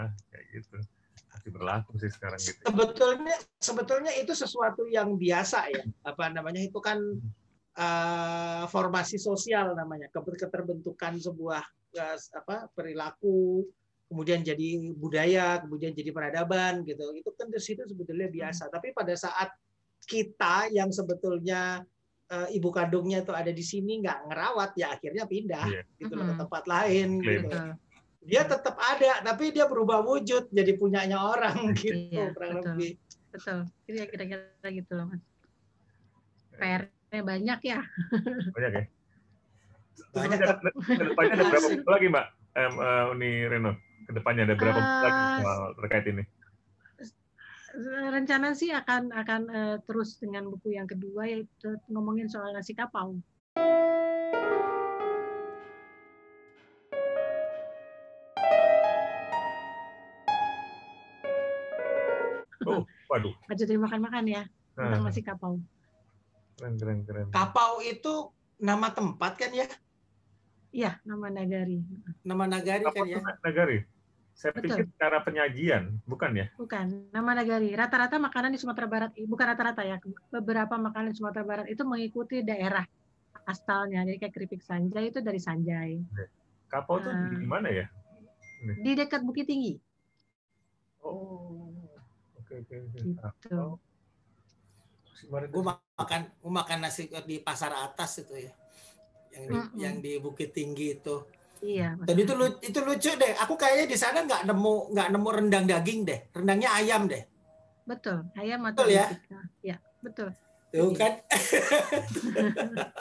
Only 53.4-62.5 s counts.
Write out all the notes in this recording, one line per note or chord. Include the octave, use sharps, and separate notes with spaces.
E4
A#4
G#4
G4
G#4
C#5
D#5
G5
E5
D#5
E5
G#5
A#5
G#5
C#5
D#5
B4
C#5
B4
A#4
A#4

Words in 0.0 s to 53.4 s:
kayak gitu. Masih berlaku sih sekarang gitu. Sebetulnya sebetulnya itu sesuatu yang biasa ya. Apa namanya itu kan hmm uh, formasi sosial namanya, keterbentukan sebuah uh, apa perilaku, kemudian jadi budaya, kemudian jadi peradaban gitu. Itu kan di situ sebetulnya biasa. Hmm. Tapi pada saat kita yang sebetulnya uh, ibu kandungnya itu ada di sini nggak ngerawat ya akhirnya pindah yeah. gitu loh ke hmm. tempat lain gitu. Dia tetap ada tapi dia berubah wujud jadi punyanya orang gitu yeah, kurang betul. lebih. Betul. Kira-kira gitu loh Mas. PR-nya banyak ya. Banyak ya. Banyak. Ke depannya ada berapa lagi Mbak um, uh, Uni Reno? Ke depannya ada berapa uh, lagi soal terkait ini? rencana sih akan akan uh, terus dengan buku yang kedua yaitu ngomongin soal nasi kapau.